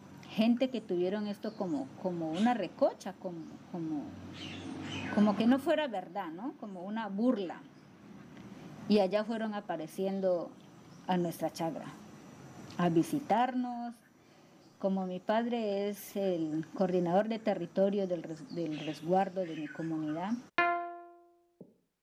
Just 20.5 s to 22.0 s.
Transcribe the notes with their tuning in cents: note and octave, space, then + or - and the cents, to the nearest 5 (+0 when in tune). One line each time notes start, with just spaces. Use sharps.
F4 -15 B4 +45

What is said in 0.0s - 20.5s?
gente que tuvieron esto como, como una recocha, como, como, como que no fuera verdad, ¿no? Como una burla. Y allá fueron apareciendo a nuestra chagra, a visitarnos, como mi padre es el coordinador de territorio del, resguardo de mi comunidad,